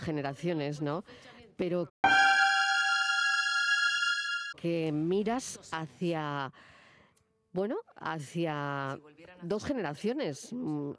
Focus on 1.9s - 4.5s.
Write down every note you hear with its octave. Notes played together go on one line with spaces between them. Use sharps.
G5 F6 G#6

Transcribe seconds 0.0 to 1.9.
generaciones, ¿no? Pero